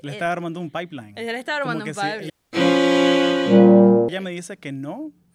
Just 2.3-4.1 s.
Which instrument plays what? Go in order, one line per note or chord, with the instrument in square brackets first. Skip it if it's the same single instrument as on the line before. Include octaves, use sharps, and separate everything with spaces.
[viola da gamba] F3 C#4 B4
[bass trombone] A#2 [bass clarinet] G3